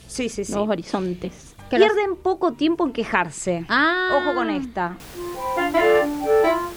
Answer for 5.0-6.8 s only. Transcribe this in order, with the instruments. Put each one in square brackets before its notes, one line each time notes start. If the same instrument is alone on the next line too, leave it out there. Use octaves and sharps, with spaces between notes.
[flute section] F4
C5 G5 B5
[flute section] D4 [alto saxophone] F4
[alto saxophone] E4
[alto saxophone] F4 [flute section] A4 D5 G5
[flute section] D4
A4 D5 G5
[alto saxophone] E4 [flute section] F4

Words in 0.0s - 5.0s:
sí, sí, sí. Nuevos horizontes. Que los- Pierden poco tiempo en quejarse. Ah, Ojo con esta.